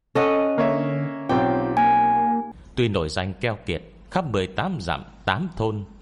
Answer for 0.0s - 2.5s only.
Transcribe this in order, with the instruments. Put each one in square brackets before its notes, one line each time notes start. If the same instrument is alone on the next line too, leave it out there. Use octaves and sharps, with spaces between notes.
[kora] C#4 D#5 F#5 [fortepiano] A4
[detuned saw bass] D3 [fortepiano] A#3 C#5 E5
[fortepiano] B1 C4 G5 [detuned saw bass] F4 [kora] G4
[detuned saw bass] A#3 [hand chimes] G#5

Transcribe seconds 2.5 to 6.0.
Tuy nổi danh keo kiệt, Khắp 18 dặm 8 thôn,